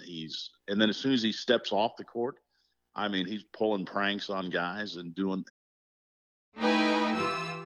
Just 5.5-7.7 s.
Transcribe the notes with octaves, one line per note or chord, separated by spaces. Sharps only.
A3 D#4 E4 B4 G5 G#5
E3 F4 G4 E6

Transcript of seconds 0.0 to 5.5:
He's and then as soon as he steps off the court, I mean, he's pulling pranks on guys and doing.